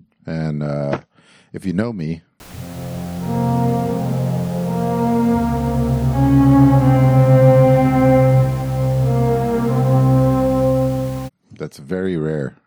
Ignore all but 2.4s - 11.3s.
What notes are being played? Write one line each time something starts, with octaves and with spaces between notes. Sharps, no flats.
F2 C3
A#3
G#3
A#3
C#2 C3
C#4
C4
C2 C3
A#3
C4